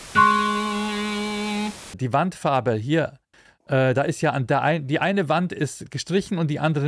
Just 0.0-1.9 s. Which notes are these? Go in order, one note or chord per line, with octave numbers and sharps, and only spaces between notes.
G#3 C6 C#6 F#6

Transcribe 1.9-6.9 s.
Die Wandfarbe hier äh, da ist ja an der ein, die eine Wand ist gestrichen und die andere